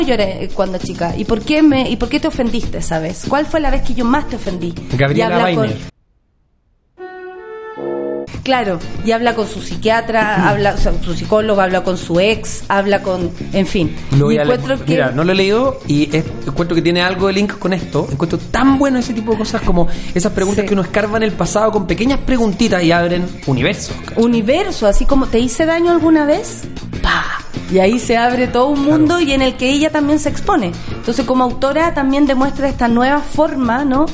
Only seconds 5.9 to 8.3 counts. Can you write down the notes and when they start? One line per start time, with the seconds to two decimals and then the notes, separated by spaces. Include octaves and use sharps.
6.99 F#4
7.38 A4
7.77 C#2